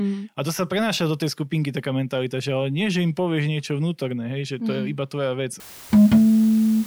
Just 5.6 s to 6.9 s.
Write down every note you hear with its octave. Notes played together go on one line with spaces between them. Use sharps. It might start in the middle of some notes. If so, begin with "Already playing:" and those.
G#3
A3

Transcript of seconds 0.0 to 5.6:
Mm. A to sa prenáša do tej skupinky taká mentalita, že ale nie, že im povieš niečo vnútorné, hej, že to mm. je mhm. iba tvoja vec.